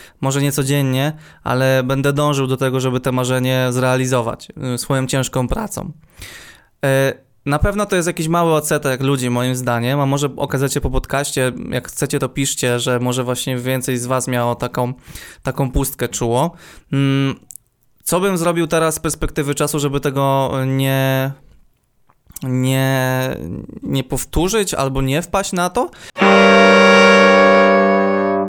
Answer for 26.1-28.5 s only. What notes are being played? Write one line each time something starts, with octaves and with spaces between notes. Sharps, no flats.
G2 A#4 C#5